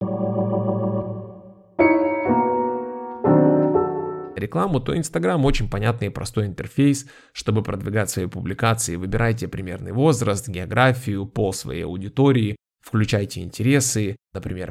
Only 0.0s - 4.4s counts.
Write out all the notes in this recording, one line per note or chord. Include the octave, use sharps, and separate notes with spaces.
A2 F#3 G3
D#4 E4 C#5 C#7
A#3 B3 F#4
D#3 F#3 C4 D4 A4
F#4 A4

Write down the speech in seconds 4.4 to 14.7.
рекламу, то Инстаграм очень понятный и простой интерфейс, чтобы продвигать свои публикации. Выбирайте примерный возраст, географию, пол своей аудитории, включайте интересы, например,